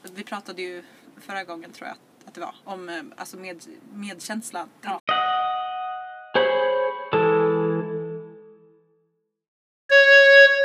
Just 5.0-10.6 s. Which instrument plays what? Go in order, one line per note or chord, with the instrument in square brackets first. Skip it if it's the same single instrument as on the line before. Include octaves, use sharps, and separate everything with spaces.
[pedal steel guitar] D#5 F#5
G#4 C5 C#5 B5
E3 G#3 A4
[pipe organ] C#5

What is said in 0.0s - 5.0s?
vi pratade ju förra gången tror jag att, det var om eh, alltså med, medkänsla till Ja.